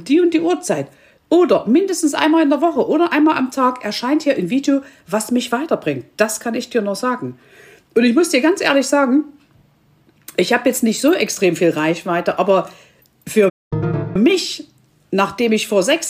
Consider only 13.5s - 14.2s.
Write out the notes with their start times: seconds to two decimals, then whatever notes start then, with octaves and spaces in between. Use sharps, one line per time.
13.72 A2 D#3
13.83 D#3 F3
13.93 D3 E3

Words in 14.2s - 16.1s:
mich nachdem ich vor sechs